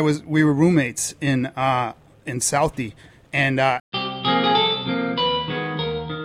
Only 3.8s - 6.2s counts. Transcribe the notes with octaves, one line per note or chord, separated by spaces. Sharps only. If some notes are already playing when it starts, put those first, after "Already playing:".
C2 G4
C3 F3 A#3 G#4
G#4
C2 A4
C3 F3 A#3
D#2 B4
D#3 G#3 B3
D#2 A#4
D#3